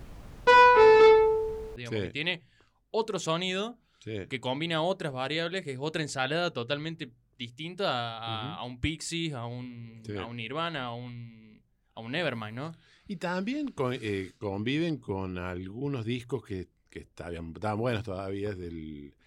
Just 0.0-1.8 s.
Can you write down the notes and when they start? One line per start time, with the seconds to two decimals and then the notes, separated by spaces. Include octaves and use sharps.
0.47 B4
0.76 A4